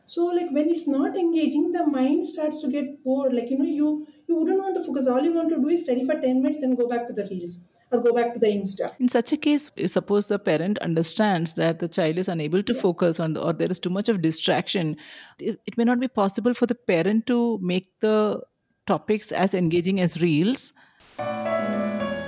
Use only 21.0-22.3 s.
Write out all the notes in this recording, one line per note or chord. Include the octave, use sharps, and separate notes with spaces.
A2 D5 F#5
C#5 E5
G#3 B3
D5
E2 C#5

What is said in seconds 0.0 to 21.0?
So like when it's not engaging the mind starts to get bored. Like you know you you wouldn't want to focus. All you want to do is study for 10 minutes then go back to the reels or go back to the insta. In such a case, suppose the parent understands that the child is unable to yeah. focus on the, or there is too much of distraction, it, it may not be possible for the parent to make the topics as engaging as reels.